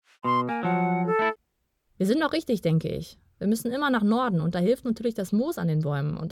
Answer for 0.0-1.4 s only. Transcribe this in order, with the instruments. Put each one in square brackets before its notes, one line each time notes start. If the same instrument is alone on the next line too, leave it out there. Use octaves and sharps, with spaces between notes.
[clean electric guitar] B2 [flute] C6
[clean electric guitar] A#3 [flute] G#5
[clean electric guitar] F3 F#3 [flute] F#5
[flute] A4
[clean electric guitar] A3 E4